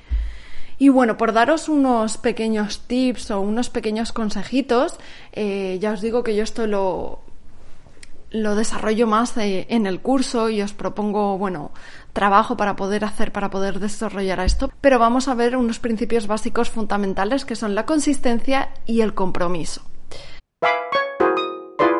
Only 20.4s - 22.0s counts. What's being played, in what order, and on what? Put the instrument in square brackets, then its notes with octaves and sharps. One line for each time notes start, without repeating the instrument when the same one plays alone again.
[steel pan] B4 E5 F5 G#5 B5 D6
C#5 C#6
E4 F#4 G#4 A#4 C5
D#6
E4 F4 G#4 B4 D5 C6